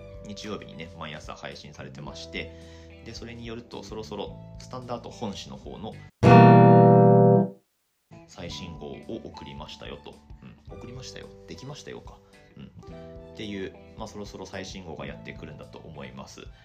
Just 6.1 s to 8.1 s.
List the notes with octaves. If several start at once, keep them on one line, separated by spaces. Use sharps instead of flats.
B2 E3 G3 A#3